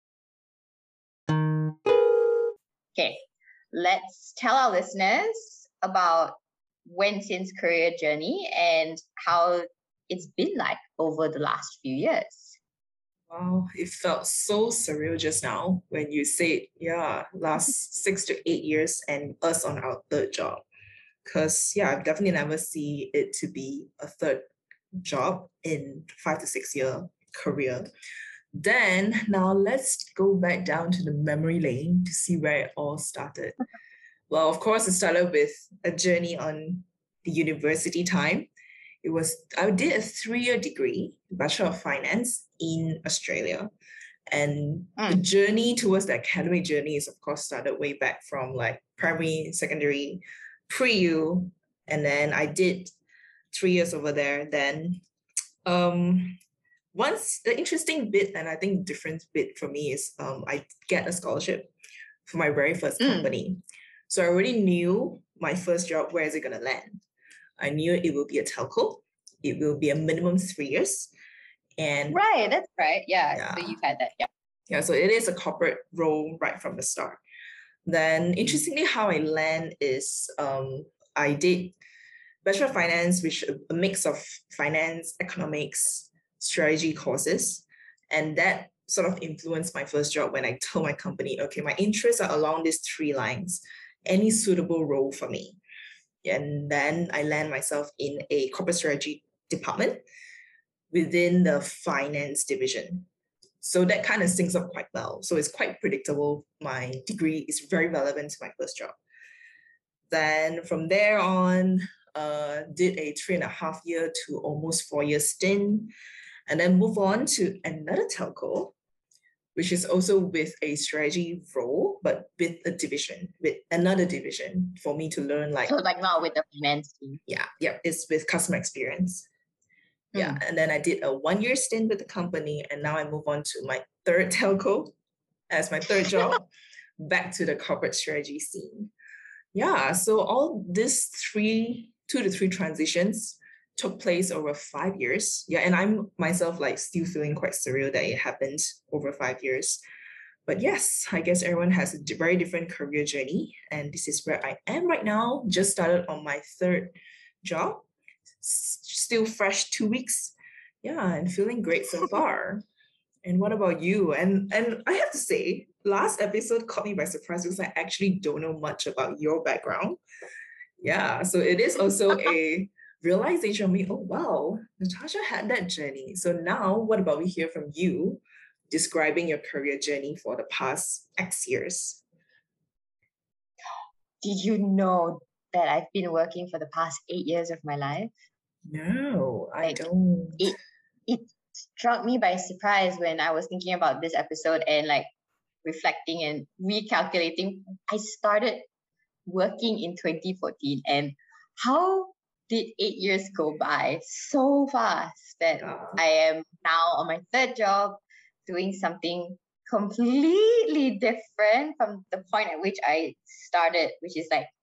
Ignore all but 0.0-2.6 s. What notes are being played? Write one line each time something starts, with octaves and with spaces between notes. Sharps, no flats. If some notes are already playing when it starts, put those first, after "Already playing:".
D#3
G#4 A#4 B4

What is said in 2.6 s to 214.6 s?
Okay. Let's tell our listeners about Wensin's career journey and how it's been like over the last few years. Wow, it felt so surreal just now when you said, yeah, last six to eight years and us on our third job. Because, yeah, I've definitely never see it to be a third job in five to six year career. Then, now let's go back down to the memory lane to see where it all started. well, of course, it started with a journey on the university time it was I did a three-year degree, Bachelor of Finance in Australia. And the hmm. journey towards the academic journey is of course started way back from like primary, secondary, pre-U. And then I did three years over there. Then um once the interesting bit and I think different bit for me is um I get a scholarship for my very first Mm. company. So I already knew my first job, where is it gonna land? I knew it will be a telco. It will be a minimum three years. And Right, that's right. Yeah, Yeah. so you've had that. Yeah. yeah, so it is a corporate role right from the start. Then interestingly, how I land is um, I did Bachelor of Finance, which a mix of finance, economics, strategy courses. And that sort of influenced my first job when I told my company, okay, my interests are along these three lines. Any suitable role for me? And then I land myself in a corporate strategy department within the finance division. So that kind of syncs up quite well. So it's quite predictable. My degree is very relevant to my first job. Then from there on, uh, did a three and a half year to almost four year stint, and then move on to another telco, which is also with a strategy role, but with a division, with another division for me to learn like So like not with the finance team. yeah, yeah, it's with customer experience. Yeah. Hmm. And then I did a one year stint with the company, and now I move on to my third telco as my third job, back to the corporate strategy scene. Yeah. So all these three, two to three transitions took place over five years. Yeah. And I'm myself like still feeling quite surreal that it happened over five years. But yes, I guess everyone has a very different career journey. And this is where I am right now. Just started on my third job s- still fresh two weeks yeah and feeling great so far and what about you and and i have to say last episode caught me by surprise because i actually don't know much about your background yeah so it is also a realization of me oh wow natasha had that journey so now what about we hear from you describing your career journey for the past x years Did you know that I've been working for the past eight years of my life? no i Like, don't it it struck me by surprise when I was thinking about this episode and like reflecting and recalculating. I started working in 2014 and how did eight years go by so fast that I am now on my third job doing something completely different from the point at which I started, which is like